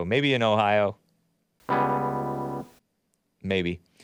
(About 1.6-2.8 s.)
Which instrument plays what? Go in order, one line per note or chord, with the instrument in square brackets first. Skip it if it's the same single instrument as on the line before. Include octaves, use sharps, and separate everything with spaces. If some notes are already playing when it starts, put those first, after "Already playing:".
[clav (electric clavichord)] C#2 G3 B3 G#5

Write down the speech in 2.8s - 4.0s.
Maybe.